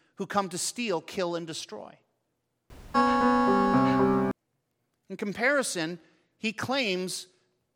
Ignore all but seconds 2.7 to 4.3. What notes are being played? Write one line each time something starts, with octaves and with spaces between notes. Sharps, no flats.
B3 C#4
B3
G3
C3
G3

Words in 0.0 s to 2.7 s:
who come to steal, kill, and destroy.